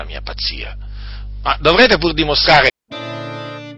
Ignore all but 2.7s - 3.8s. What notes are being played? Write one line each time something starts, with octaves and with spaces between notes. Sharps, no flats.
A#2 D3 C#4 D4 E4 A4 C5 D#5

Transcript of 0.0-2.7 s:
mia pazzia? Ma dovrete pur dimostrare